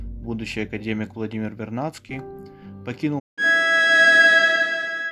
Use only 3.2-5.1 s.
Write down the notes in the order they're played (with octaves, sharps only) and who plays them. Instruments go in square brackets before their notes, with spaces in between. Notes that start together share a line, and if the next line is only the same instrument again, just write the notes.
[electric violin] E5 G#6